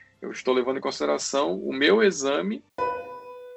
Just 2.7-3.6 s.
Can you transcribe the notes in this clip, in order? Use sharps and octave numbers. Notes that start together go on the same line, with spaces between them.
B4